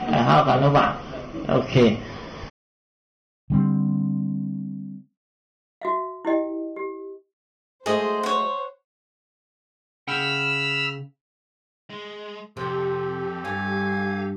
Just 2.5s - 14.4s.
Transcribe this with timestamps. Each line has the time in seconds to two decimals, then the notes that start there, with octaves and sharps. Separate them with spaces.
3.50 D3 G3 C4
5.82 F#4 E5 F5
6.25 E4 G4 D#5 G5
6.76 G4
7.86 F#3 G#3 A3 G#4 C5 D#5
8.23 C#5 F#5
10.08 C#3 F#5 G5 B5 E6 F6
11.90 G#3
12.57 F2 C3 G4 A4
13.45 G2 F5 G#5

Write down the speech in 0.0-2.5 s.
เท่ากันหรือเปล่าโอเค